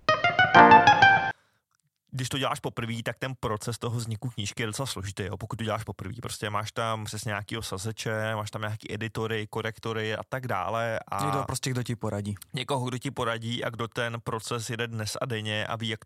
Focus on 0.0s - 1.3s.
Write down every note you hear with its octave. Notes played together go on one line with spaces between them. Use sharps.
D#5
F5
F#5
F3 A#3 D4 G5
A5
G#5
G5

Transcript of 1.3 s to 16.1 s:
když to děláš poprvé, tak ten proces toho vzniku knížky je docela složitý, jo, pokud to děláš poprvé. Prostě máš tam přes nějaký sazeče, máš tam nějaký editory, korektory a tak dále. A Někdo prostě, kdo ti poradí. někoho, kdo ti poradí a kdo ten proces jede dnes a denně a ví, jak